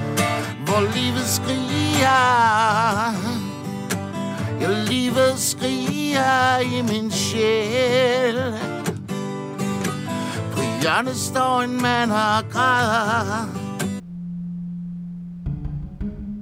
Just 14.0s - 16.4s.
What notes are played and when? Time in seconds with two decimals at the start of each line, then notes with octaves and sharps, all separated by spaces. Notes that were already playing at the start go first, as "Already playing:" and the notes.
Already playing: F3
15.46 D3
15.65 F3
15.82 F#3
16.00 G#3
16.19 G#3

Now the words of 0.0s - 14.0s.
Hvor livet skriger. Ja, livet skriger i min sjæl. På hjørnet står en mand og græder.